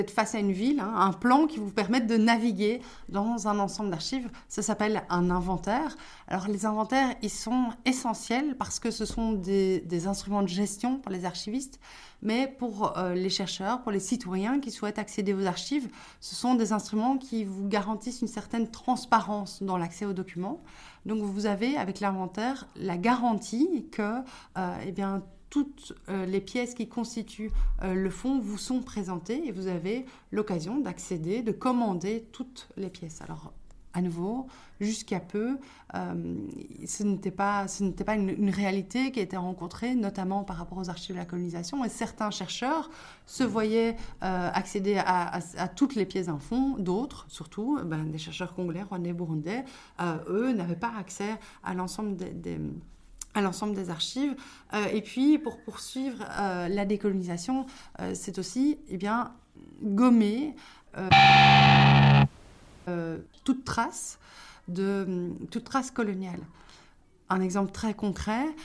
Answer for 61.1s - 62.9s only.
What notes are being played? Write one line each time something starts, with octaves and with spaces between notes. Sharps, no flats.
C#2 G5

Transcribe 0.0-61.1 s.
êtes face à une ville, hein, un plan qui vous permette de naviguer dans un ensemble d'archives. Ça s'appelle un inventaire. Alors les inventaires, ils sont essentiels parce que ce sont des, instruments de gestion pour les archivistes, mais pour euh, les chercheurs, pour les citoyens qui souhaitent accéder aux archives, ce sont des instruments qui vous garantissent une certaine transparence dans l'accès aux documents. Donc vous avez avec l'inventaire la garantie que euh, eh bien, toutes euh, les pièces qui constituent euh, le fond vous sont présentées et vous avez l'occasion d'accéder, de commander toutes les pièces. Alors, à nouveau, jusqu'à peu, euh, ce n'était pas, une, réalité qui été rencontrée, notamment par rapport aux archives de la colonisation. Et certains chercheurs se voyaient accéder à, toutes les pièces d'un fond, d'autres, surtout ben, des chercheurs congolais, rwandais, burundais, eux n'avaient pas accès à l'ensemble des à l'ensemble des archives. Euh, et puis, pour poursuivre euh, la décolonisation, euh, c'est aussi eh bien, gommer